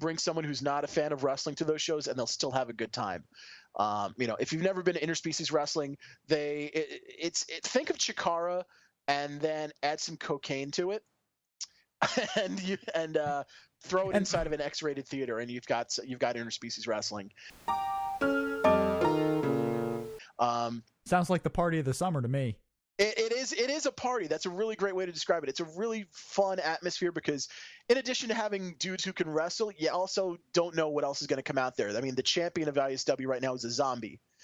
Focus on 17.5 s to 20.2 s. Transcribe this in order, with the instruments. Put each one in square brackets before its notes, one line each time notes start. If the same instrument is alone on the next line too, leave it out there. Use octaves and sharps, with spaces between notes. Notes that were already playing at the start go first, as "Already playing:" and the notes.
[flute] G5 [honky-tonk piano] A#5 D6
[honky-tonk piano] C#4 F6 [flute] A4
[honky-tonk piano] F2 [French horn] G3 [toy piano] D#5 A5 D6
[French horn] D#3 [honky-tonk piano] F4 A#5 [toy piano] B4
[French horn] A#2 [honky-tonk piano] C#3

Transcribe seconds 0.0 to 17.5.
bring someone who's not a fan of wrestling to those shows and they'll still have a good time. Um, you know, if you've never been to interspecies wrestling, they it, it's it, think of Chikara and then add some cocaine to it and you and uh, throw it inside of an X-rated theater, and you've got you've got interspecies wrestling.